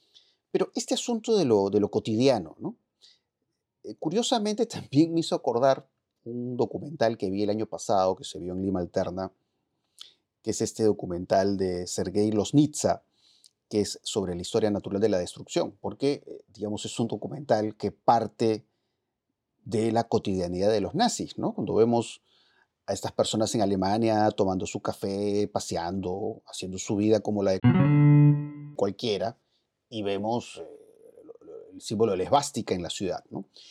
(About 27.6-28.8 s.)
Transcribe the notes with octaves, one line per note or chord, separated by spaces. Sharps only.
B2
F3
F#3
C#3
D3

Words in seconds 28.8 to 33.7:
cualquiera, y vemos eh, el símbolo de la esvástica en la ciudad, ¿no?